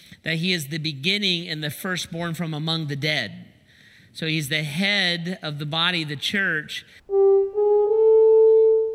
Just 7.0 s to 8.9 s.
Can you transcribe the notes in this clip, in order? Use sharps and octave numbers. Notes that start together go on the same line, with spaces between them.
G4
G#4
A4